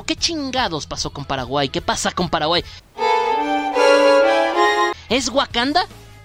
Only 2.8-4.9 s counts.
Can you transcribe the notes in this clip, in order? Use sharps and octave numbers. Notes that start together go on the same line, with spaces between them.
A#3 G#4 A4 B4
D4 G5
D4 G#4 A4 B4 C#5 F6
E4 D5 G5 G#5
F4 G#4 C6 A#6